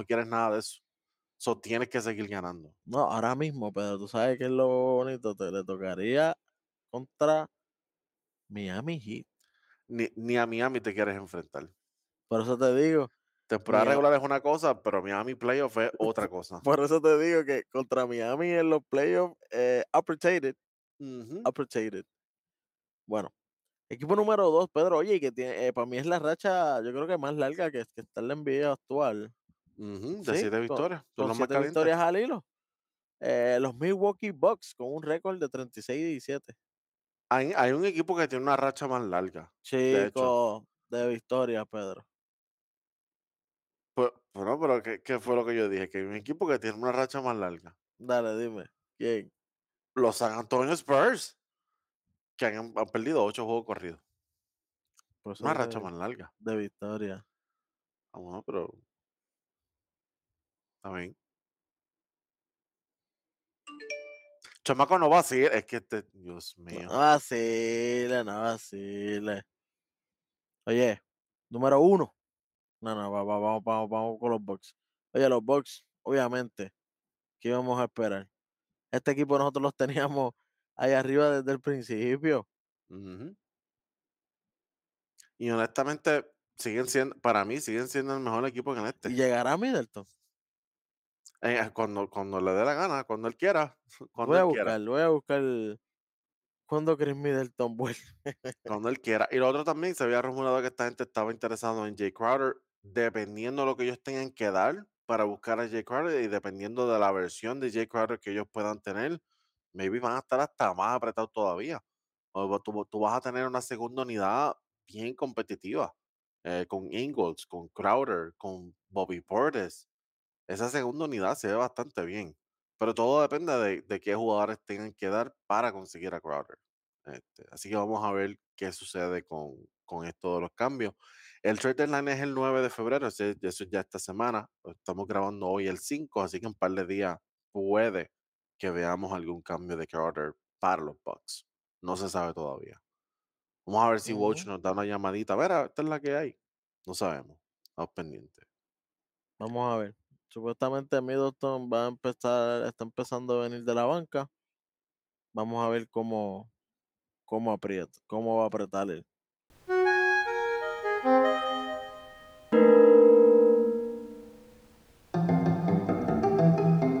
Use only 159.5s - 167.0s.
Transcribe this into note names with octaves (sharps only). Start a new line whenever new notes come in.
F#4
G#5
A#4
D#5
G#4
C4
D#5
A3 A#3 D4 D#4 A#4 B4
F3
F2
F3
G2
B1
D2
G4
E3
G#4
C3